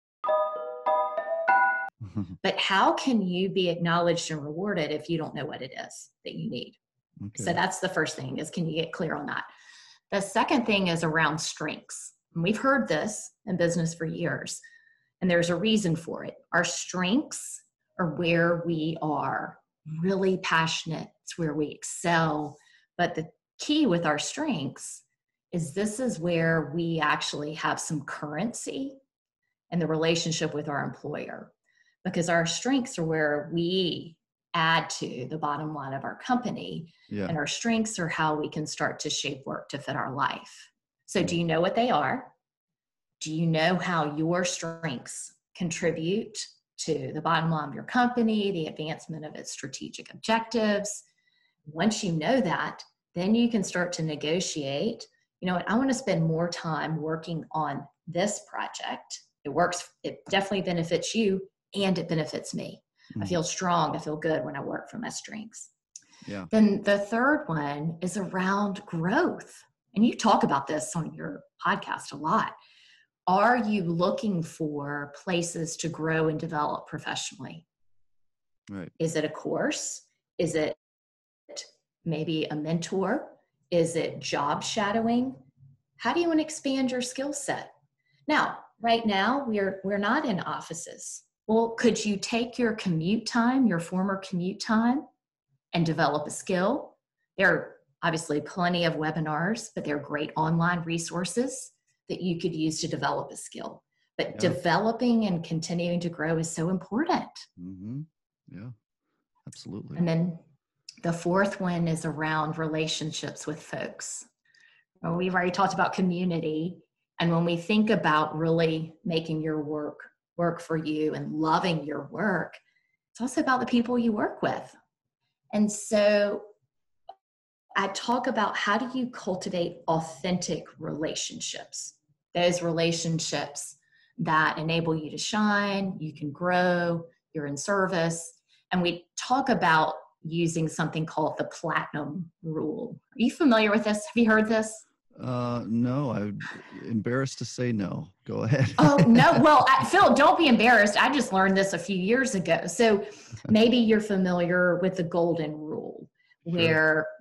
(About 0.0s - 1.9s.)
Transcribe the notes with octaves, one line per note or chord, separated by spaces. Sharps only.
D#5 G5 B5 D#6
B4
D#5 G5 B5 D#6
E5
G5 B5 F#6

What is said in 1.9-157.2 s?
Mm-hmm. but how can you be acknowledged and rewarded if you don't know what it is that you need? Okay. So that's the first thing is can you get clear on that? The second thing is around strengths. And we've heard this in business for years. And there's a reason for it. Our strengths are where we are really passionate, it's where we excel. But the key with our strengths is this is where we actually have some currency in the relationship with our employer because our strengths are where we add to the bottom line of our company. Yeah. and our strengths are how we can start to shape work to fit our life. So do mm. you know what they are? Do you know how your strengths contribute to the bottom line of your company the advancement of its strategic objectives? Once you know that then you can start to negotiate you know what? I want to spend more time working on this project. It works it definitely benefits you and it benefits me. I Mhm. feel strong i feel good when i work from my strengths Yeah. then the third one is around growth. And you talk about this on your podcast a lot. Are you looking for places to grow and develop professionally? Right. is it a course? Is it maybe a mentor? Is it job shadowing? How do you want to expand your skill set? Now right now we're we're not in offices well could you take your commute time your former commute time and develop a skill there are obviously plenty of webinars but there are great online resources that you could use to develop a skill but Yeah. developing and continuing to grow is so important hmm Yeah. Absolutely. and then the fourth one is around relationships with folks. Well, We've already talked about community. And when we think about really making your work work for you and loving your work, it's also about the people you work with. And so I talk about how do you cultivate authentic relationships, those relationships that enable you to shine, you can grow, you're in service. And we talk about using something called the platinum rule. Are you familiar with this? Have you heard this? Uh, no, I'm embarrassed to say no. Go ahead. Oh, no. Well, I, Phil, don't be embarrassed. I just learned this a few years ago. So maybe you're familiar with the golden rule, where